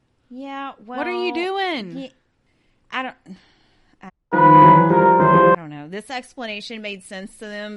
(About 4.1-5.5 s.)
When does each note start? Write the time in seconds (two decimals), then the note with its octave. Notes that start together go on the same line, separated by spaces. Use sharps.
4.32 D#3 F3 B4
4.55 F3
4.62 E3 F#3
4.90 F3 G3 A#4
5.19 E3 F#3 C5
5.34 F3 G3